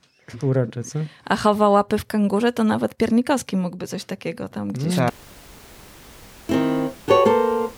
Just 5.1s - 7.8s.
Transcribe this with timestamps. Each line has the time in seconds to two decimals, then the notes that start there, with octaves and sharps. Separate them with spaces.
6.49 D#3 C4 E4
7.08 F#4 G4 A4 B4 C#5
7.25 A#3 A4 C5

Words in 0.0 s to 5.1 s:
urocze, co? A chowa łapy w kangurze, to nawet Piernikowski mógłby coś takiego tam gdzieś Tak.